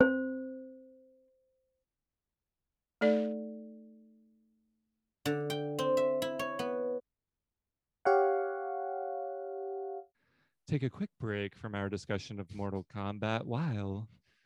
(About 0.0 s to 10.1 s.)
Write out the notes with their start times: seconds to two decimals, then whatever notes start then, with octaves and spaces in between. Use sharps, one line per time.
0.01 C4 C5
3.01 A3 D#4 A4 D5
5.25 D3
5.50 G5
5.79 C4
5.97 E5
6.22 E4
6.39 C#5
6.59 B3
8.05 G4 C#5 F5 F#5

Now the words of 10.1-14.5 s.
take a quick break from our discussion of Mortal Kombat while